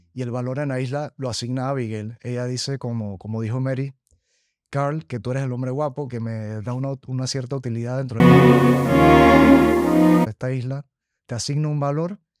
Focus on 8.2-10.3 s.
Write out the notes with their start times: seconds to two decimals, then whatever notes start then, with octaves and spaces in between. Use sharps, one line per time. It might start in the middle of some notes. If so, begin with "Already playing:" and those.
Already playing: F2 C#3 F3 B3 F#4
8.85 D#2 D#3 A#3 C#4 F4
9.78 F3 B3 D#4